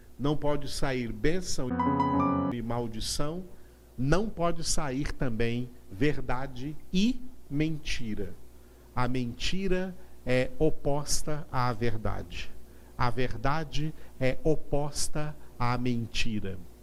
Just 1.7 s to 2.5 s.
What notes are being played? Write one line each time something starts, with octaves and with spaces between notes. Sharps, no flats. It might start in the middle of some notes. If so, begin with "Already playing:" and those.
Already playing: F2 B3
B5
C#3
B5
F#2
D6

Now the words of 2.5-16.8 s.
e maldição, não pode sair também verdade e mentira. A mentira é oposta à verdade. A verdade é oposta à mentira.